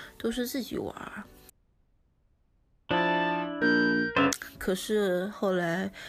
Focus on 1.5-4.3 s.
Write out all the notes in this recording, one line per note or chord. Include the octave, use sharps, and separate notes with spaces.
F3 D4 E4 A5
A#1 A#4 G6
G1 C#3 B4 C5 E5 F5 A6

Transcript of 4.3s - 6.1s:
可是后来